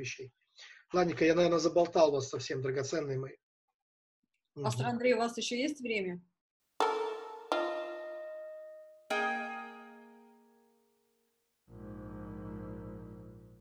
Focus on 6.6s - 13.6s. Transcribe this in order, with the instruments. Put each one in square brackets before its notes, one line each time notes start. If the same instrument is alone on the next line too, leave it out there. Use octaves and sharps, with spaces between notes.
[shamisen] A4 A#4
[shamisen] F4 [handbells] D#5
[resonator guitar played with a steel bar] A#3 G#4 D#5 G5
[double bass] A#1 G#2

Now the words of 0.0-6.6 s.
вещей. Ладненько, я, наверное, заболтал вас совсем, драгоценные мои. Пастор Андрей, у вас еще есть время?